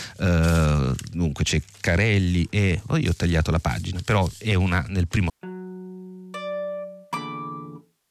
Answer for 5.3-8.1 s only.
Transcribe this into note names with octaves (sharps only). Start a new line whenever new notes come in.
F#3
D5
E2 A#2 D3 B5 D6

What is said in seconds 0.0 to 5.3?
eh, dunque Ceccarelli e, oh io ho tagliato la pagina, però è una nel primo